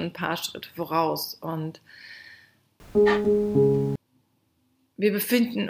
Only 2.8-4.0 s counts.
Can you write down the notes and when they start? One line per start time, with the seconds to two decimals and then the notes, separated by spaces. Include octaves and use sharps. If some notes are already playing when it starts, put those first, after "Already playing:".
2.95 G#3
3.24 G#3
3.55 C#3